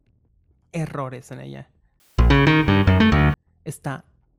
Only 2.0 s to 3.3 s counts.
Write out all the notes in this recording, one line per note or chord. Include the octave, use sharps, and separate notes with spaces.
A#1
C#3
D#3
G2
F#2
A3
D2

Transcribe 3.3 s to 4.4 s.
Está